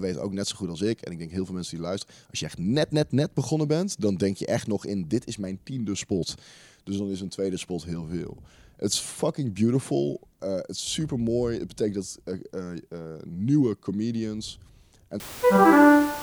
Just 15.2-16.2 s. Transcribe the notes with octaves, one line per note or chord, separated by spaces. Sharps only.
B4
G3
G4
E4
D4